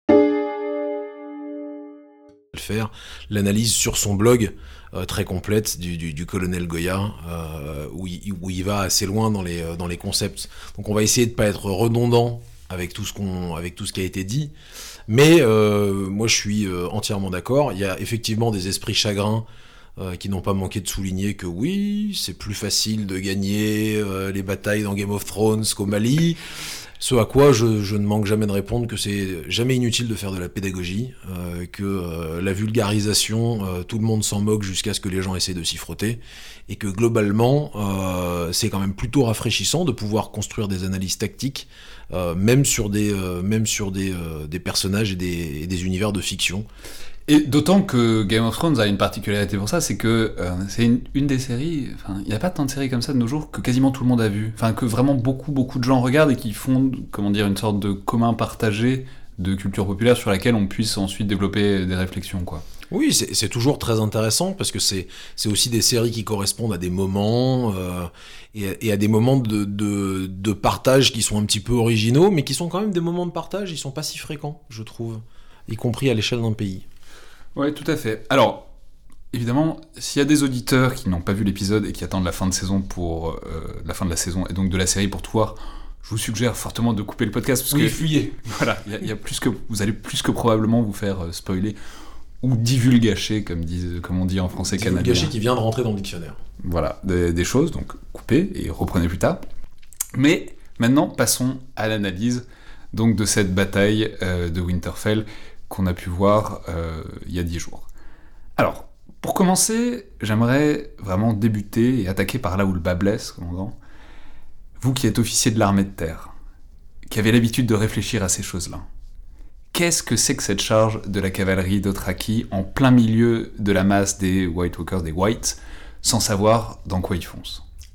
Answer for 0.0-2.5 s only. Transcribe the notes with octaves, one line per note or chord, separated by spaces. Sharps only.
D4 G#4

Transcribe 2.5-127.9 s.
le faire, l'analyse sur son blog euh, très complète du, du, du colonel Goya, euh, où, il, où, il, va assez loin dans les, dans les concepts. Donc, on va essayer de pas être redondant avec tout ce qu'on, avec tout ce qui a été dit. Mais moi, je suis entièrement d'accord. Il y a effectivement des esprits chagrins euh, qui n'ont pas manqué de souligner que oui, c'est plus facile de gagner euh, les batailles dans Game of Thrones qu'au Mali. Ce à quoi je, ne manque jamais de répondre que c'est jamais inutile de faire de la pédagogie, euh, que euh, la vulgarisation, tout le monde s'en moque jusqu'à ce que les gens essaient de s'y frotter, et que globalement, c'est quand même plutôt rafraîchissant de pouvoir construire des analyses tactiques, même sur des, même sur des, personnages et des, univers de fiction. Et d'autant que Game of Thrones a une particularité pour ça, c'est que euh, c'est une, une, des séries, enfin, il n'y a pas tant de séries comme ça de nos jours que quasiment tout le monde a vu. Enfin, que vraiment beaucoup, beaucoup de gens regardent et qui font, comment dire, une sorte de commun partagé de culture populaire sur laquelle on puisse ensuite développer des réflexions, quoi. Oui, c'est toujours très intéressant parce que c'est aussi des séries qui correspondent à des moments euh, et, et, à des moments de, de, de, partage qui sont un petit peu originaux, mais qui sont quand même des moments de partage, ils sont pas si fréquents, je trouve, y compris à l'échelle d'un pays. Ouais, tout à fait. Alors, évidemment, s'il y a des auditeurs qui n'ont pas vu l'épisode et qui attendent la fin de saison pour euh, la fin de la saison et donc de la série pour tout voir, je vous suggère fortement de couper le podcast parce oui, que fuyez. Voilà, il y, a plus que vous allez plus que probablement vous faire euh, spoiler ou divulgacher comme disent comme on dit en français canadien. Divulgacher qui vient de rentrer dans le dictionnaire. Voilà, des, des choses donc coupez et reprenez plus tard. Mais maintenant passons à l'analyse donc de cette bataille euh, de Winterfell qu'on a pu voir euh, il y a dix jours. Alors, pour commencer, j'aimerais vraiment débuter et attaquer par là où le bas blesse, comme Vous qui êtes officier de l'armée de terre, qui avez l'habitude de réfléchir à ces choses-là, qu'est-ce que c'est que cette charge de la cavalerie d'Othraki en plein milieu de la masse des White Walkers, des Whites, sans savoir dans quoi ils foncent?